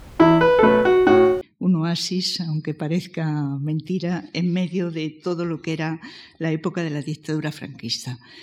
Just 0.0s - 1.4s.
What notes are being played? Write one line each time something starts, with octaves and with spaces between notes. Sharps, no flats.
E2 E4
B4
A4
B2 F#3 A3 B4
F#4
A2 F#4